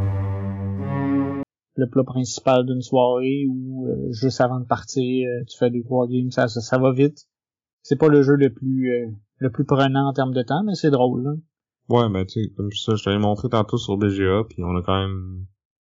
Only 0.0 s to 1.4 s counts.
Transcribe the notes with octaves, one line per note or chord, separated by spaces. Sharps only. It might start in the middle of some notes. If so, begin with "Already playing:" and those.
Already playing: G2
C#3